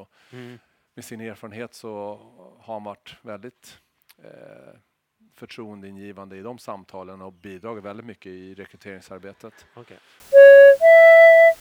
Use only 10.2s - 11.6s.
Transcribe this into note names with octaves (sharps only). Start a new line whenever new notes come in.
C#5
E5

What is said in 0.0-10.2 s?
Och Med sin erfarenhet så har han varit väldigt eh, förtroendeingivande i de samtalen och bidragit väldigt mycket i rekryteringsarbetet. Okej.